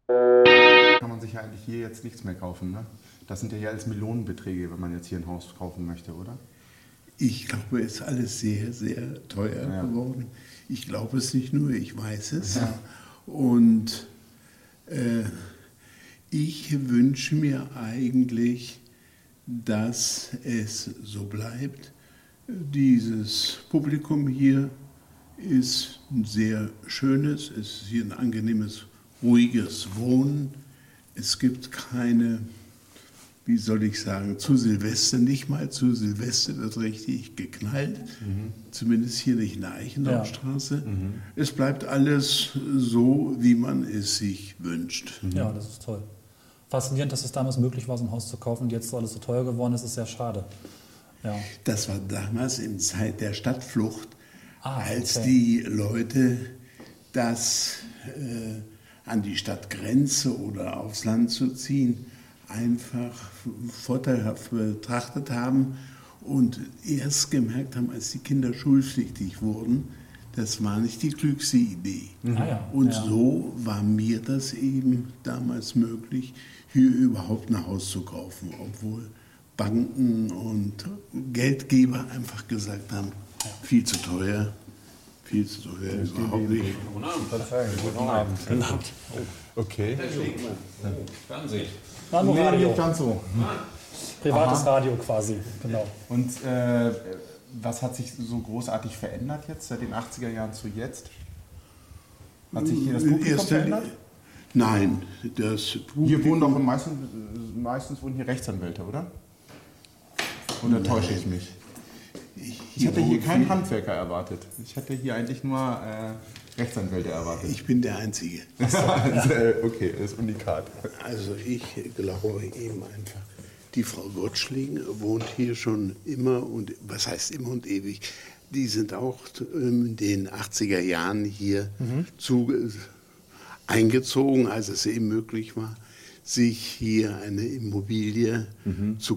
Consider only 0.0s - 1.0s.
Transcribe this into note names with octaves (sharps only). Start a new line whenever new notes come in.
B2
D#4 A#5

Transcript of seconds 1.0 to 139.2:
kann man sich ja eigentlich hier jetzt nichts mehr kaufen, ne? Das sind ja hier alles Millionenbeträge, wenn man jetzt hier ein Haus kaufen möchte, oder? Ich glaube, es ist alles sehr, sehr teuer Ja. geworden. Ich glaube es nicht nur, ich weiß es. Und äh, ich wünsche mir eigentlich, dass es so bleibt. Dieses Publikum hier ist ein sehr schönes, es ist hier ein angenehmes, ruhiges Wohnen. Es gibt keine wie soll ich sagen, zu Silvester nicht mal. Zu Silvester wird richtig geknallt. Zumindest hier nicht in der Eichenaustraße. Es bleibt alles so, wie man es sich wünscht. Ja, das ist toll. Faszinierend, dass es damals möglich war, so ein Haus zu kaufen und jetzt, weil es so teuer geworden ist, ist sehr schade. Ja. Das war damals in Zeit der Stadtflucht, Ah, als okay. die Leute das äh, an die Stadtgrenze oder aufs Land zu ziehen, einfach vorteilhaft betrachtet haben und erst gemerkt haben, als die Kinder schulpflichtig wurden, das war nicht die klügste Idee. Ah ja, Und ja. so war mir das eben damals möglich, hier überhaupt ein Haus zu kaufen, obwohl Banken und Geldgeber einfach gesagt haben, viel zu teuer, viel zu teuer, überhaupt nicht. Guten Abend. Guten Abend. Okay. Fernsehen. Na, nur Nee, Radio. nicht ganz so. Privates Aha. Radio quasi, genau. Und äh, was hat sich so großartig verändert jetzt, seit den 80er Jahren zu jetzt? Hat sich hier das In Publikum erster verändert? Nein, das Hier wohnen doch meistens, meistens wohnen hier Rechtsanwälte, oder? Oder täusche ich mich? Ich hätte hier keinen Handwerker erwartet. Ich hätte hier eigentlich nur äh, Rechtsanwälte erwartet. Ich bin der Einzige. okay, das ist unikat. Also ich glaube eben einfach, die Frau Gottschling wohnt hier schon immer und was heißt immer und ewig. Die sind auch ähm, in den 80er Jahren hier zu, eingezogen, als es eben möglich war, sich hier eine Immobilie zu